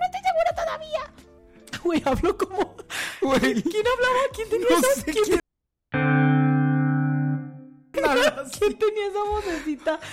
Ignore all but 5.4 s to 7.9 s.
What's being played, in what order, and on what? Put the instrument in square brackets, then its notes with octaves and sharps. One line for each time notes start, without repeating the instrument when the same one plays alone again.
[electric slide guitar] D3 C4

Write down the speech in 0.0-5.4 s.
no estoy segura todavía. Güey, hablo como. Güey. ¿Quién hablaba? ¿Quién tenía, No esa, sé ¿quién quién